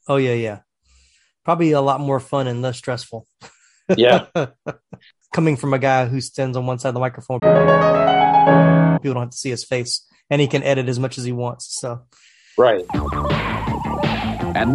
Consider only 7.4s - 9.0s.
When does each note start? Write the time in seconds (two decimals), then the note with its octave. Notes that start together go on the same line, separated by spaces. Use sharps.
7.42 E2 C#3 G#3 C#4 D#5
7.55 C#5
7.68 C#5
7.81 D#5
7.95 E5
8.07 F#5
8.21 G#5
8.33 G#5
8.46 E2 C#3 E3 G#3 D#4 C#5